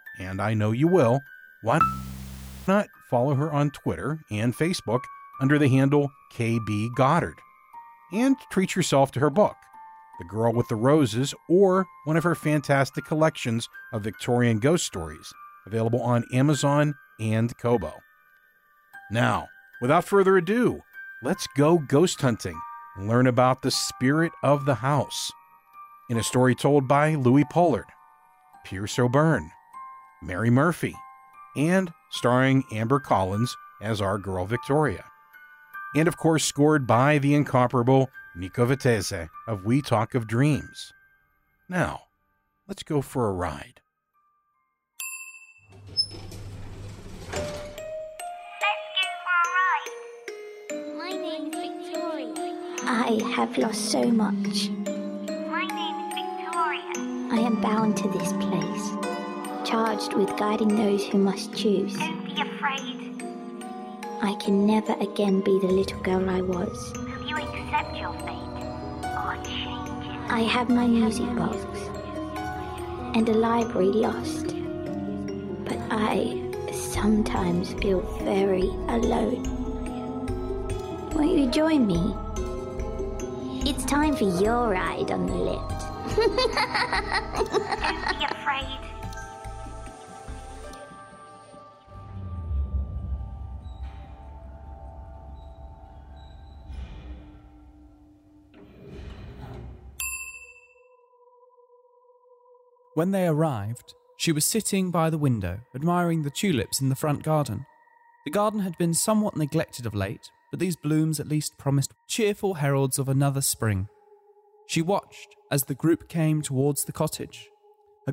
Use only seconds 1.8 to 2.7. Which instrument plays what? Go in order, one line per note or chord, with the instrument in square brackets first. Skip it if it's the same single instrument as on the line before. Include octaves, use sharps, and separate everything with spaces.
[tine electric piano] C2 [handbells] E6